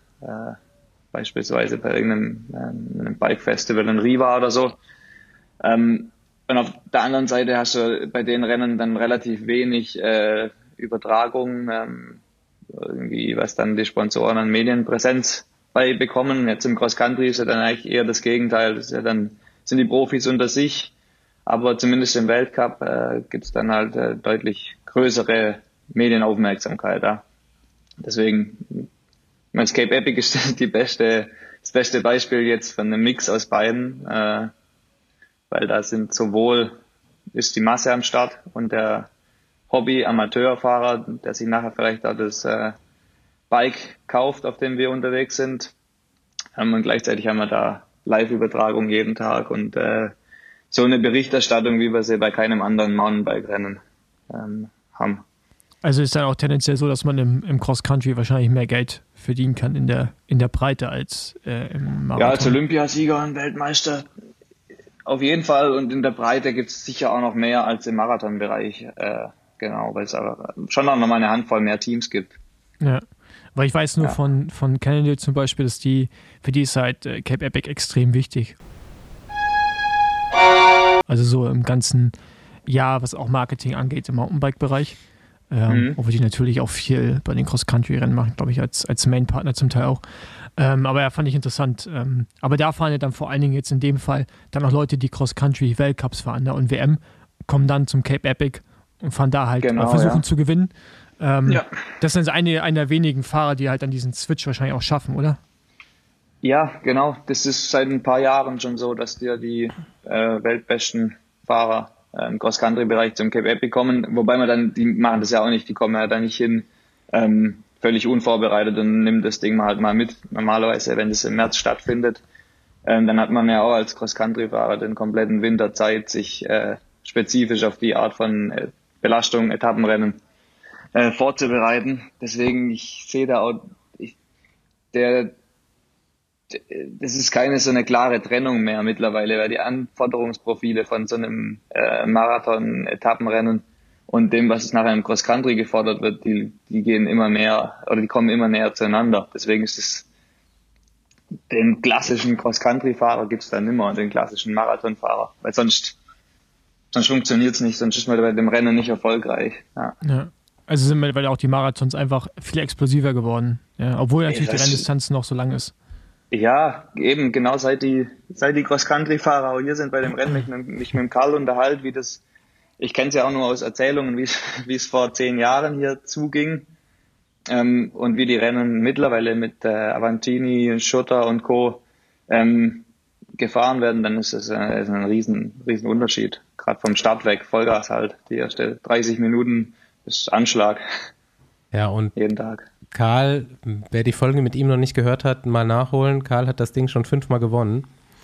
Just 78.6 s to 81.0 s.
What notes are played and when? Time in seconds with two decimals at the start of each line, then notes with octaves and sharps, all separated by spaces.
79.32 G#5
80.34 F#4 C#5 F5 F#5 A#5 D6